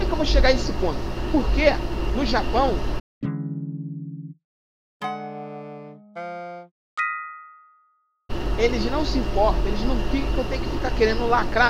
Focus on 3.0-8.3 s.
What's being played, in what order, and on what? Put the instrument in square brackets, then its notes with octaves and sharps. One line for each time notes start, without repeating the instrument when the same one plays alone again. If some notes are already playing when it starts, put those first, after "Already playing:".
[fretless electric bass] D3 E3 G#3 C#4
[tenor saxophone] D3 [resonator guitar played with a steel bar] G#3 F#5
[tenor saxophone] F3
[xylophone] D#6 F6 A#6 B6 D#7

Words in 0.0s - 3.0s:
é que eu vou chegar a esse ponto? Porque no Japão